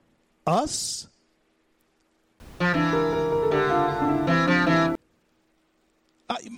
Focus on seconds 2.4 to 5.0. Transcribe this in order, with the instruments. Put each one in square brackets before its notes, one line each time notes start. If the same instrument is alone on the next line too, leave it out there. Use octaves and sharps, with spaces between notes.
[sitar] F3
[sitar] E3 [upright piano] D4
[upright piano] A#4
A#4
A#4
A4
[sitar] D3 [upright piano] G4
[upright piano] F4
F4
D4
E4
[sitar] E3 [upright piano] C4
[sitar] F3 [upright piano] D4
[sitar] E3 [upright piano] E4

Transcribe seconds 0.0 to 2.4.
us?